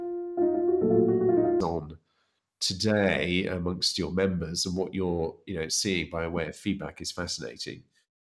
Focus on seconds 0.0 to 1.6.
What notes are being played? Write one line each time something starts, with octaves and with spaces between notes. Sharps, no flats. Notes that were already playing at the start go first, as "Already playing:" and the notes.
Already playing: F4
F4
D#4
F4
F#4
A#1 A2 F#3 A4
F4
F#4
F#4
F#4
F4
D#4
F4